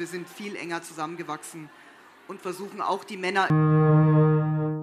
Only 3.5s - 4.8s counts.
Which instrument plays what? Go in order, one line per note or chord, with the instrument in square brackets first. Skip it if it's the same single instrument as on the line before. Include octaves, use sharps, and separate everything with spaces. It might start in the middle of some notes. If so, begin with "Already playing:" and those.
Already playing: [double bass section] D#3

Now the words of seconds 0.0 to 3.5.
wir sind viel enger zusammengewachsen und versuchen auch die Männer